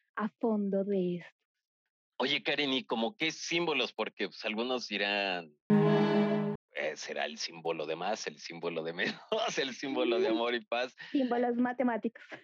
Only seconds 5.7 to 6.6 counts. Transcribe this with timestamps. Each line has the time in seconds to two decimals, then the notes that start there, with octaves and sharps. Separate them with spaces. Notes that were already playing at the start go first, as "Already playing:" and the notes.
Already playing: D#3 G#3
5.83 D4 E4